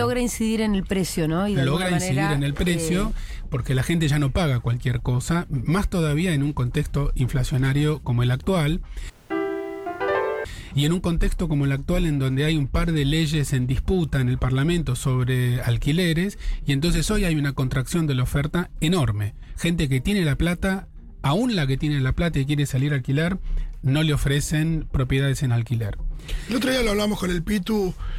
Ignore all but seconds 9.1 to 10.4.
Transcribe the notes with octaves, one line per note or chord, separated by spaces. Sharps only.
E4 G4
F4
G4 B4
D5
A4 C5